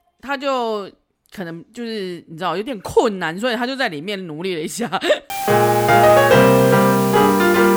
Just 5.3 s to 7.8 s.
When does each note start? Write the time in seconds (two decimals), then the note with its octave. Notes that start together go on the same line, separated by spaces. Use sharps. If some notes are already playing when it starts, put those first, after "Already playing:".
Already playing: G5
5.48 A#2 G#3
5.88 A#2 G#3 F5
6.03 D#5
6.17 C#5
6.30 C3 G3 A#3 C5
6.71 C3 G3 A#3
7.13 G2 G3 A#3 G#4
7.40 F4
7.54 G3 A#3 F4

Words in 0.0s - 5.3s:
他就可能就是你知道有点困难，所以他就在里面努力了一下。